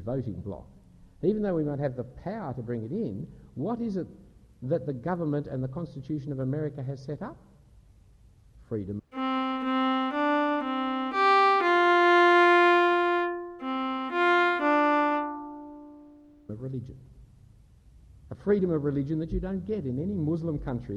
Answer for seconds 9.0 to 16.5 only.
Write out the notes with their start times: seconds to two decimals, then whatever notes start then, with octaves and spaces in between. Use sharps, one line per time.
9.14 C4
9.64 C4
10.14 D4
10.64 C4
11.14 G4
11.63 F4
13.62 C4
14.12 F4
14.62 D4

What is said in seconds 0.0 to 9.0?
voting bloc. Even though we might have the power to bring it in, what is it that the government and the Constitution of America has set up? Freedom